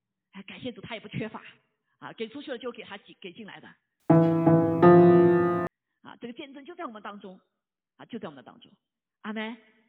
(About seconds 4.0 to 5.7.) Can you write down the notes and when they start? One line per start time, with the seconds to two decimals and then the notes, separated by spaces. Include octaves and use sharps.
4.10 E3
4.46 E3
4.82 F3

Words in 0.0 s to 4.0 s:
哎，感谢主，他也不缺乏。啊，给出去了就给他给给进来的，